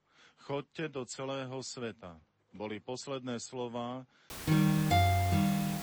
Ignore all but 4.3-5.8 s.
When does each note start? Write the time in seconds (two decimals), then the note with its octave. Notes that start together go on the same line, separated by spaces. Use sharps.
4.47 D#3 G3
4.90 F#2 F5
5.32 D#3 G3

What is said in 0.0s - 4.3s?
Chodte do celého sveta, boli posledné slová,